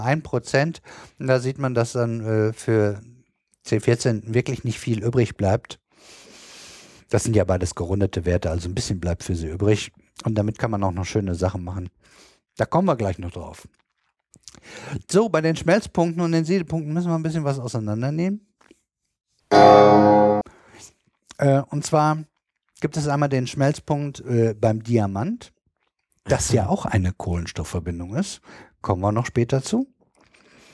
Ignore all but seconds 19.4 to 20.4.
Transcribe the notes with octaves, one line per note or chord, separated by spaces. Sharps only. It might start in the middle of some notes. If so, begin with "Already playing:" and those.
G#2 C#3 G#3 F#4
G#2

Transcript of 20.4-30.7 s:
Äh, und zwar gibt es einmal den Schmelzpunkt äh, beim Diamant, das ja auch eine Kohlenstoffverbindung ist. Kommen wir noch später zu.